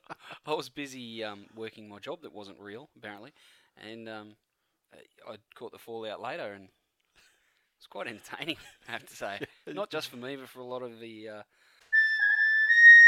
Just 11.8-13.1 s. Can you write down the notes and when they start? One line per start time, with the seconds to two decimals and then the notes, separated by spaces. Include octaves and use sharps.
11.93 A6
12.21 G#6
12.31 A6
12.68 A#6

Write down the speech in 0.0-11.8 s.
I was busy um, working my job that wasn't real, apparently, and um, I I caught the fallout later, and it's quite entertaining, I have to say. Not just for me, but for a lot of the uh,